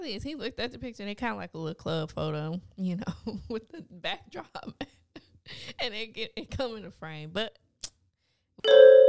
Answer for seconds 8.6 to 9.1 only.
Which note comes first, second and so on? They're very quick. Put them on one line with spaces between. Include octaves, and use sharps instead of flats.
A4 C#5 C5